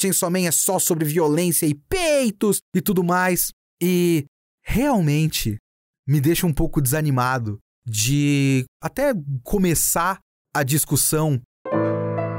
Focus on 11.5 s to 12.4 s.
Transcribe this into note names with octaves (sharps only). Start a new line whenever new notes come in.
C5
A2 E3 A3 D5
E5